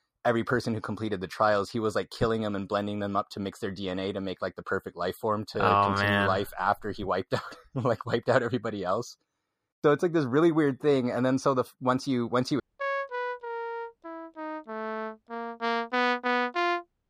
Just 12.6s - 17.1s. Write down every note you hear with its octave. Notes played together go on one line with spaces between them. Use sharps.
C#5
B4
A#4
E4
D#4
A3
A#3
A#3
B3
B3
F4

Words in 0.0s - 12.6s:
every person who completed the trials, he was like killing them and blending them up to mix their DNA to make like the perfect life form to Oh, continue man. life after he wiped out like wiped out everybody else. So it's like this really weird thing, and then so the once you once you